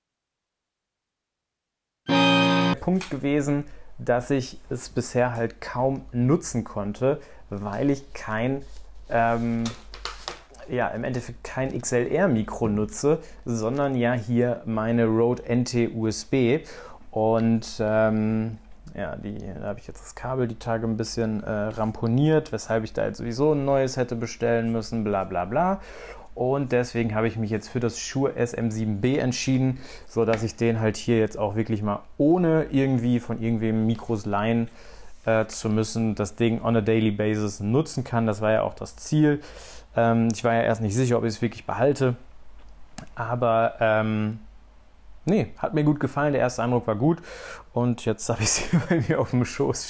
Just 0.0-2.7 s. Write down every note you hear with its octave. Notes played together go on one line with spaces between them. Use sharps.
F3 C#4 A#4 C#5 G#5 D#6 G6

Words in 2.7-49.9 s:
Punkt gewesen, dass ich es bisher halt kaum nutzen konnte, weil ich kein ähm, ja im Endeffekt kein XLR-Mikro nutze, sondern ja hier meine Rode NT USB. Und ähm, ja, die, da habe ich jetzt das Kabel die Tage ein bisschen äh, ramponiert, weshalb ich da jetzt sowieso ein neues hätte bestellen müssen, bla bla bla. Und deswegen habe ich mich jetzt für das Shure SM7B entschieden, sodass ich den halt hier jetzt auch wirklich mal ohne irgendwie von irgendwem Mikros leihen äh, zu müssen, das Ding on a daily basis nutzen kann. Das war ja auch das Ziel. Ähm, ich war ja erst nicht sicher, ob ich es wirklich behalte. Aber ähm, nee, hat mir gut gefallen. Der erste Eindruck war gut. Und jetzt habe ich sie bei mir auf dem Schoß